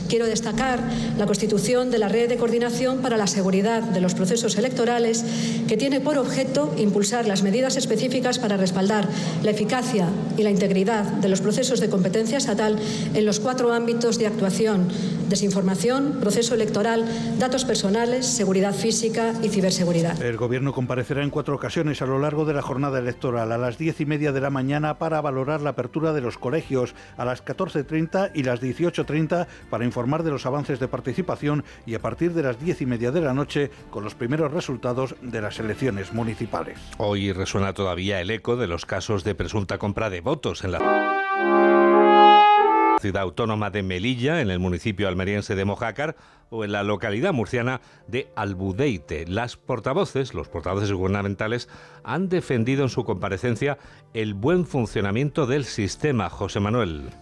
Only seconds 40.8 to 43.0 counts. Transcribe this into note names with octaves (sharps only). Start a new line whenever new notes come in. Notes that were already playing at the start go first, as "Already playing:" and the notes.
Already playing: G#3 B3 D#4 F#4 G4
G#3 C#4 F4
G#4
G3 B3 E4 G4 A4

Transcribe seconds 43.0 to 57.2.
ciudad autónoma de Melilla, en el municipio almeriense de Mojácar o en la localidad murciana de Albudeite. Las portavoces, los portavoces gubernamentales, han defendido en su comparecencia el buen funcionamiento del sistema. José Manuel.